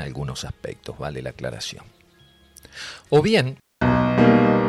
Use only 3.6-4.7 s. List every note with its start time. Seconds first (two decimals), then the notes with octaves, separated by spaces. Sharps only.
3.81 B1
4.17 B2 G3 A#3 D#4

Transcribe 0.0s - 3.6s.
algunos aspectos, vale la aclaración o bien